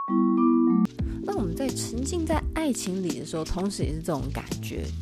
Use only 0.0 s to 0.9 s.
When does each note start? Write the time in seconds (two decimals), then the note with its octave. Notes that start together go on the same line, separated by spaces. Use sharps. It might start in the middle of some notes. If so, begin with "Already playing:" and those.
Already playing: C#6
0.08 G3 B3 E4
0.37 B3 E4 D6
0.67 F#3 A3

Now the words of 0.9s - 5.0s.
那我们在沉浸在爱情里的时候，同时也是这种感觉，